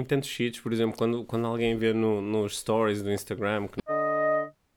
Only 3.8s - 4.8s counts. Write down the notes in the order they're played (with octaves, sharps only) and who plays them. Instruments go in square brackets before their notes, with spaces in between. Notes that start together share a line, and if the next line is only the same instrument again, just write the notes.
[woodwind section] D3 D#5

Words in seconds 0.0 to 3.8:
em tantos sítios, por exemplo, quando, quando alguém vê no, nos stories do Instagram que